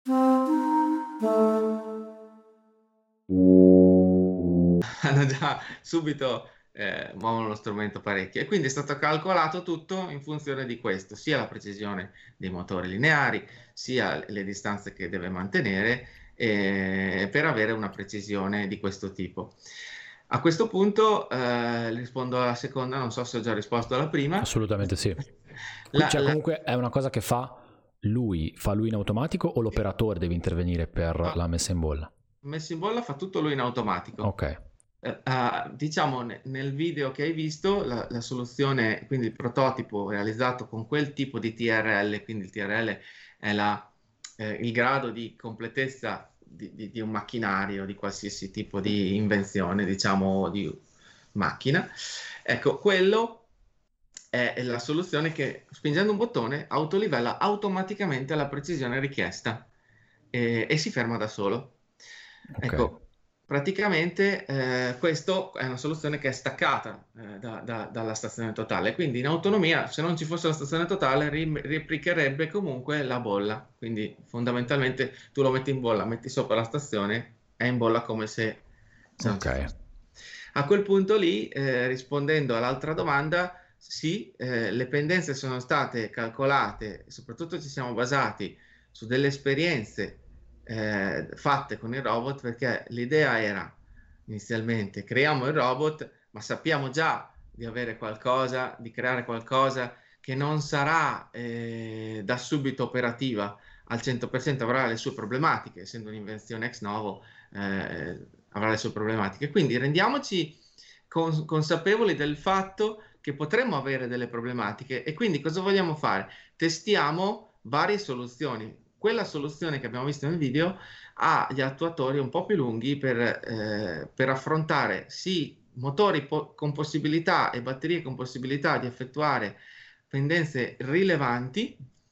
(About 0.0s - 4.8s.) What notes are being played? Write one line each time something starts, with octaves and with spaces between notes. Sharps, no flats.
C4
D#4
A3
F#2
F2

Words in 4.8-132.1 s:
hanno già subito eh, muovono lo strumento parecchio e quindi è stato calcolato tutto in funzione di questo, sia la precisione dei motori lineari, sia le distanze che deve mantenere eh, per avere una precisione di questo tipo. A questo punto eh, rispondo alla seconda, non so se ho già risposto alla prima. Assolutamente sì. La, cioè, comunque la... è una cosa che fa lui fa lui in automatico o l'operatore deve intervenire per no. la messa in bolla? Messa in bolla fa tutto lui in automatico. Ok. Uh, diciamo nel video che hai visto la, la, soluzione, quindi il prototipo realizzato con quel tipo di TRL, quindi il TRL è la, eh, il grado di completezza di, di, di, un macchinario, di qualsiasi tipo di invenzione, diciamo di macchina. Ecco, quello è la soluzione che spingendo un bottone autolivella automaticamente alla precisione richiesta e, e si ferma da solo. Okay. Ecco, praticamente eh, questa è una soluzione che è staccata eh, da, da, dalla stazione totale, quindi in autonomia se non ci fosse la stazione totale ri- replicherebbe comunque la bolla, quindi fondamentalmente tu lo metti in bolla, metti sopra la stazione, è in bolla come se... se ok. A quel punto lì, eh, rispondendo all'altra domanda, sì, eh, le pendenze sono state calcolate, soprattutto ci siamo basati su delle esperienze eh, fatte con il robot perché l'idea era inizialmente creiamo il robot, ma sappiamo già di avere qualcosa, di creare qualcosa che non sarà eh, da subito operativa al 100%, avrà le sue problematiche, essendo un'invenzione ex novo, eh, avrà le sue problematiche. Quindi rendiamoci cons- consapevoli del fatto che potremmo avere delle problematiche e quindi cosa vogliamo fare? Testiamo varie soluzioni. Quella soluzione che abbiamo visto nel video ha gli attuatori un po' più lunghi per, eh, per affrontare sì motori po- con possibilità e batterie con possibilità di effettuare pendenze rilevanti,